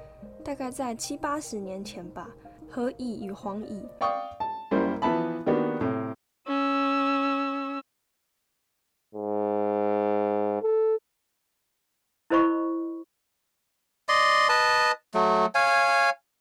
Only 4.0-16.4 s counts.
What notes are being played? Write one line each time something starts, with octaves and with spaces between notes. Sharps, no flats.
D5 F5 G5 C#6 D#6
A5
F#2 G3 A#3 E4 C5
E3 F3 B3 E5 A5 B5
D#3 A#3 B3 D4 F#4 G4
A2 C3
C#4 E6
G#2
A4
E4 A#4 C5 D#5 B5 C#6
D5 D#5 C6
B4 D#5 A5
F#3 A3
C#5 F5 G#5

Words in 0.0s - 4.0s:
大概在七八十年前吧，和蚁与黄蚁